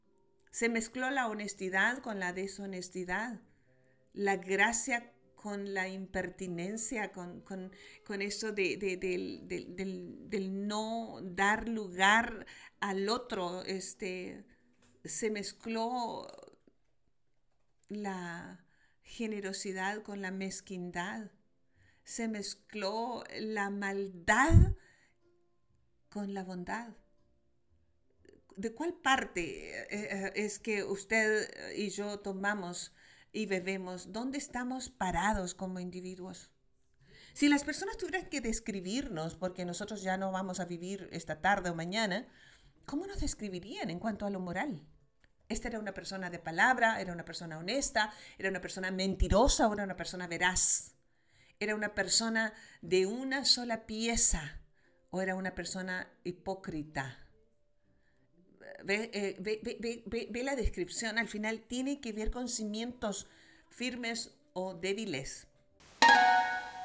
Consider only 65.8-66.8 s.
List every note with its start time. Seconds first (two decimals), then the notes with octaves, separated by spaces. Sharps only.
66.02 A#5
66.08 G#5
66.15 F#5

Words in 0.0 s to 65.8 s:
Se mezcló la honestidad con la deshonestidad, la gracia con la impertinencia, con, con, eso de, del, no dar lugar al otro. Este, se mezcló la generosidad con la mezquindad. Se mezcló la maldad con la bondad. ¿De cuál parte eh, eh, es que usted y yo tomamos y bebemos, ¿dónde estamos parados como individuos? Si las personas tuvieran que describirnos, porque nosotros ya no vamos a vivir esta tarde o mañana, ¿cómo nos describirían en cuanto a lo moral? Esta era una persona de palabra, era una persona honesta, era una persona mentirosa era una persona veraz. Era una persona de una sola pieza o era una persona hipócrita. Eh, ve, la descripción, al final tiene que ver con cimientos firmes o débiles.